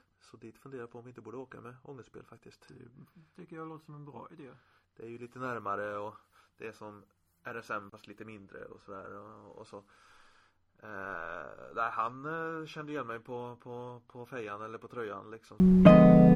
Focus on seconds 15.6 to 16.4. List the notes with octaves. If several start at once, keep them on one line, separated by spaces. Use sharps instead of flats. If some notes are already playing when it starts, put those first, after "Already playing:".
Already playing: F#3
D3 F3 G#3 B3 D#5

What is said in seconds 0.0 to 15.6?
Så dit funderar jag på om vi inte borde åka med ångestspel faktiskt. Det tycker jag låter som en bra idé. Det är ju lite närmare och det är som RSM fast lite mindre och sådär och, och så. Eh, där han eh, kände igen mig på, på, på fejan eller på tröjan liksom